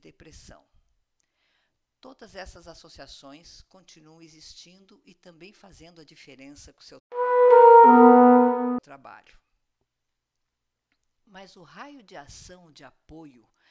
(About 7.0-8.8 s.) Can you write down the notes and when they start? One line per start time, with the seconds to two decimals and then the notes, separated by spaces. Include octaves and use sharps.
7.14 B4
7.50 A#4
7.85 B3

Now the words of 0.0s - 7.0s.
Depressão. Todas essas associações continuam existindo e também fazendo a diferença com o seu